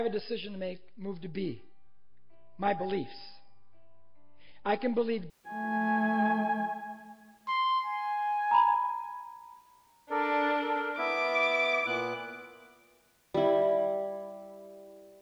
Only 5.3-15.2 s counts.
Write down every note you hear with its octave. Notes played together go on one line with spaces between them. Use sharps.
A3 G#5
C6
G#5
A#5 B5
D4 A4 A#4 D5
A4 A#4
B3 E4 E5 D6
A#2 B3 F#6
G3 E4